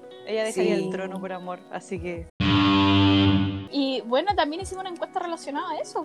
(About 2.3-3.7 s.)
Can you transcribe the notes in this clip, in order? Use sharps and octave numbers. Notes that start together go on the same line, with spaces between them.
G2